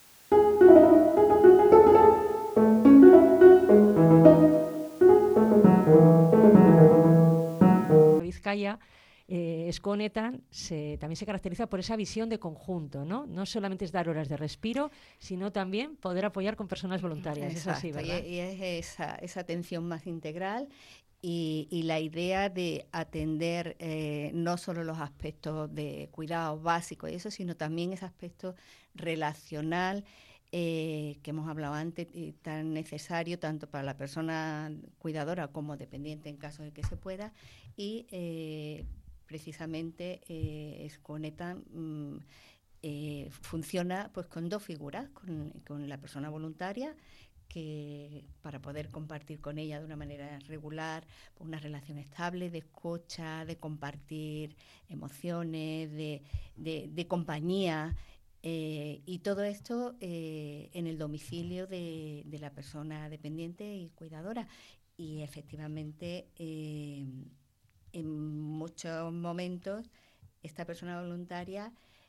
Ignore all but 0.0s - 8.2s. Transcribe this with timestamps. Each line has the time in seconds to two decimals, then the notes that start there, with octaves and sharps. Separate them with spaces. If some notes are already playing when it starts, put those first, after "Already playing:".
0.32 G#4
0.61 F#4
0.68 E4
0.75 D#4
0.83 E4
1.17 G#4
1.30 G#4
1.44 F#4
1.59 G#4
1.72 A4
1.86 G#4
1.95 A4
2.03 G#4
2.56 A3
2.85 C#4
3.02 F#4
3.13 E4
3.41 F#4
3.69 G#3
3.96 E3
4.11 E3
4.25 D#4
5.01 F#4
5.09 G#4
5.36 A3
5.51 G#3
5.64 F#3
5.87 D#3
5.92 E3
6.32 A3
6.43 G#3
6.55 F#3
6.65 E3
6.78 D#3
6.91 E3
7.04 E3
7.61 F#3
7.90 D#3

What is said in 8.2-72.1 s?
Vizcaya, eh, Esconetan se, también se caracteriza por esa visión de conjunto, ¿no? No solamente es dar horas de respiro, sino también poder apoyar con personas voluntarias. es así, ¿verdad? Y, es esa, esa atención más integral y, la idea de atender eh, no solo los aspectos de cuidado básico y eso, sino también ese aspecto relacional eh, que hemos hablado antes, y tan necesario tanto para la persona cuidadora como dependiente en caso de que se pueda, y eh, precisamente eh, Esconeta mm, funciona pues con dos figuras, con, con la persona voluntaria que para poder compartir con ella de una manera regular pues, una relación estable de escucha, de compartir emociones, de, de compañía eh, y todo esto eh, en el domicilio de, la persona dependiente y cuidadora. Y efectivamente, eh, en muchos momentos, esta persona voluntaria